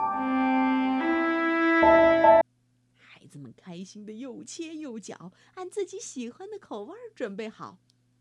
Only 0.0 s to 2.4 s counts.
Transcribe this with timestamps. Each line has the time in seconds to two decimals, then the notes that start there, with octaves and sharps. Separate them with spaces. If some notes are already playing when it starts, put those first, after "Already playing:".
Already playing: G5 A5 D6
0.17 C4
1.00 E4
1.82 E5 A5
2.24 E5 A5